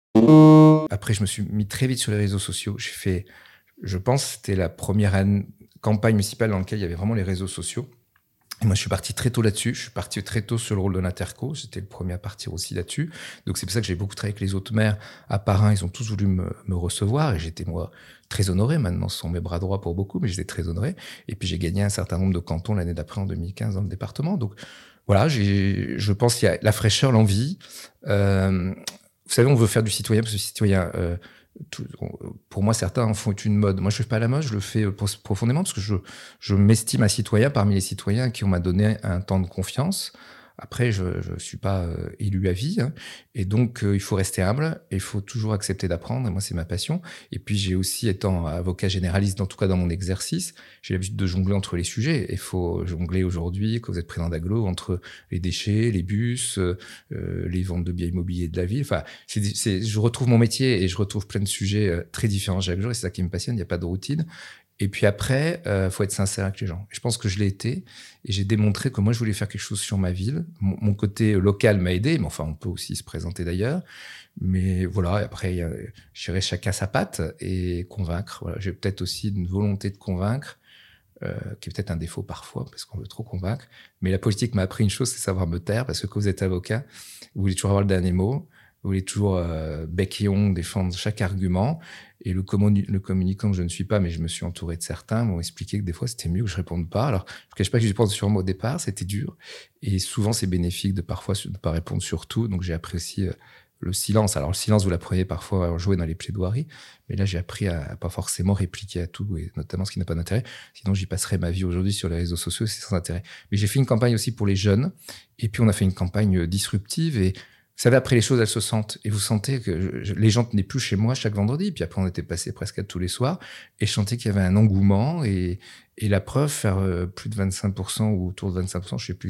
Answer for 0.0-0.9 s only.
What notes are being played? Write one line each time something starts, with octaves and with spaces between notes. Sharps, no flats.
A2
A#2
D#3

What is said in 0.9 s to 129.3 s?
Après, je me suis mis très vite sur les réseaux sociaux. J'ai fait, je pense, c'était la première campagne municipale dans laquelle il y avait vraiment les réseaux sociaux. Et moi, je suis parti très tôt là-dessus. Je suis parti très tôt sur le rôle de l'interco. J'étais le premier à partir aussi là-dessus. Donc, c'est pour ça que j'ai beaucoup travaillé avec les autres maires à Paris. Ils ont tous voulu me, me recevoir et j'étais, moi, très honoré. Maintenant, ce sont mes bras droits pour beaucoup, mais j'étais très honoré. Et puis, j'ai gagné un certain nombre de cantons l'année d'après, en 2015, dans le département. Donc, voilà, j'ai, je pense qu'il y a la fraîcheur, l'envie. Euh, vous savez, on veut faire du citoyen parce que le citoyen, euh, pour moi, certains font une mode. Moi, je fais pas la mode, je le fais profondément parce que je, je m'estime un citoyen parmi les citoyens qui on m'a donné un temps de confiance. Après, je ne suis pas euh, élu à vie, hein. et donc euh, il faut rester humble, et il faut toujours accepter d'apprendre, moi c'est ma passion. Et puis j'ai aussi, étant avocat généraliste, en tout cas dans mon exercice, j'ai l'habitude de jongler entre les sujets. Il faut jongler aujourd'hui, quand vous êtes président d'aglo, entre les déchets, les bus, euh, les ventes de biens immobiliers de la ville. Enfin, c'est, je retrouve mon métier et je retrouve plein de sujets très différents chaque jour, et c'est ça qui me passionne, il n'y a pas de routine. Et puis après, euh, faut être sincère avec les gens. je pense que je l'ai été et j'ai démontré que moi je voulais faire quelque chose sur ma ville. Mon, côté local m'a aidé, mais enfin on peut aussi se présenter d'ailleurs. Mais voilà, après je chacun sa patte et convaincre. Voilà, j'ai peut-être aussi une volonté de convaincre. Euh, qui est peut-être un défaut parfois parce qu'on veut trop convaincre. Mais la politique m'a appris une chose, c'est savoir me taire parce que quand vous êtes avocat, vous voulez toujours avoir le dernier mot, vous voulez toujours euh, bec et ongle défendre chaque argument. Et le, le communicant que je ne suis pas, mais je me suis entouré de certains, m'ont expliqué que des fois c'était mieux que je réponde pas. Alors, je ne cache pas que je pense sur moi au départ, c'était dur. Et souvent, c'est bénéfique de parfois ne pas répondre sur tout. Donc, j'ai apprécié euh, le silence. Alors, le silence, vous l'apprenez parfois à jouer dans les plaidoiries. Mais là, j'ai appris à, pas forcément répliquer à tout, et notamment ce qui n'a pas d'intérêt. Sinon, j'y passerai ma vie aujourd'hui sur les réseaux sociaux, c'est sans intérêt. Mais j'ai fait une campagne aussi pour les jeunes. Et puis, on a fait une campagne disruptive et vous savez, après les choses, elles se sentent. Et vous sentez que les gens tenaient plus chez moi chaque vendredi. Puis après, on était passé presque à tous les soirs. Et je sentais qu'il y avait un engouement. Et, et la preuve, faire euh, plus de 25% ou autour de 25%, je sais plus